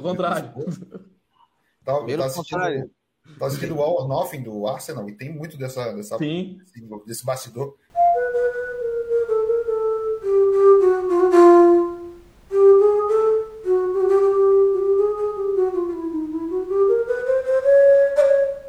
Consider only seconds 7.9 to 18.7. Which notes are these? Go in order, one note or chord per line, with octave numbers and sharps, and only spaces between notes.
F5
B4
B4
B4
A#4
A#4
A4
A#4
A4
G4
G4
F#4
F4
F#4
F4
G4
G#4
A4
F#4
G4
F#4
G4
G4
F#4
G4
G#4
G#4
G4
F#4
F4
F4
E4
D#4
E4
F#4
G4
A#4
B4
C5
C5
C#5
D5
C#5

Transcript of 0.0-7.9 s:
contrário. Tá, Pelo tá assistindo, contrário. Tá assistindo o All or Nothing do Arsenal e tem muito dessa, dessa desse bastidor,